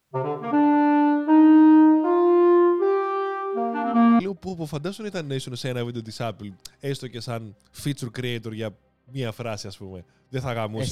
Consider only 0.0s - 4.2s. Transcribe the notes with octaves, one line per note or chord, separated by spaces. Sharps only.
C3
D3
A#3
D4
D#4
F4
G4
A#3
D4
C4
A#3